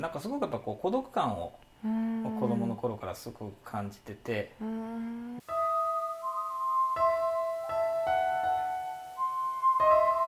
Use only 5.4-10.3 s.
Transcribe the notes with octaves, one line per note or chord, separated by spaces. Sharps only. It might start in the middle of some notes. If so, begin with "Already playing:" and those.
E5 D#6
C6
D#6
C6
E5
G5
E5 A5
F#5
F#5
C6
D#5
E5